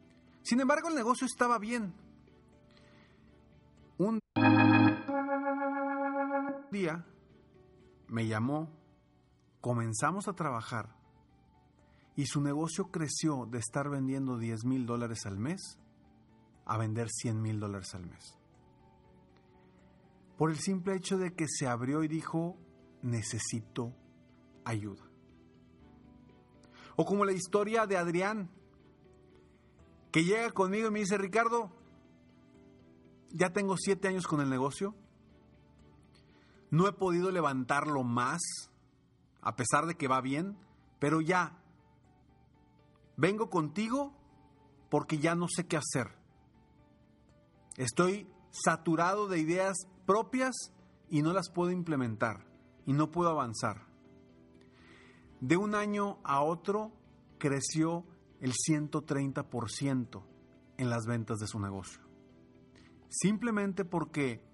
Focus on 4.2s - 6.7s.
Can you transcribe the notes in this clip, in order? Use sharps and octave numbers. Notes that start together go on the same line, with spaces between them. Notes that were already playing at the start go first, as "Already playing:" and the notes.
A2 C4 D#4 G#5
C#4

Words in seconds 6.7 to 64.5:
día me llamó, comenzamos a trabajar y su negocio creció de estar vendiendo 10 mil dólares al mes a vender 100 mil dólares al mes. Por el simple hecho de que se abrió y dijo, necesito ayuda. O como la historia de Adrián, que llega conmigo y me dice, Ricardo, ya tengo siete años con el negocio, no he podido levantarlo más, a pesar de que va bien, pero ya, vengo contigo porque ya no sé qué hacer. Estoy saturado de ideas propias y no las puedo implementar y no puedo avanzar. De un año a otro creció el 130% en las ventas de su negocio. Simplemente porque